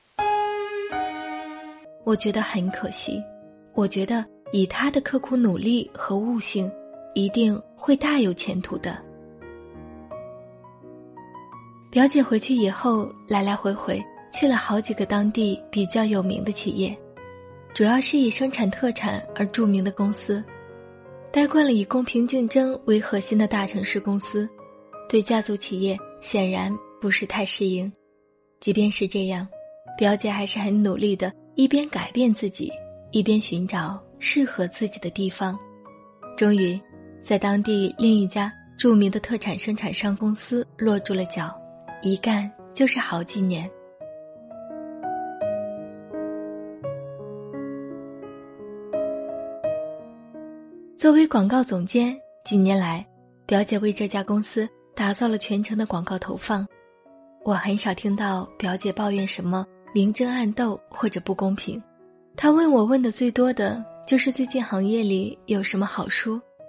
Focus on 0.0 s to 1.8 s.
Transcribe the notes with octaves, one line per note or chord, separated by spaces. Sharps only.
G#4 G#5
D#4 F#5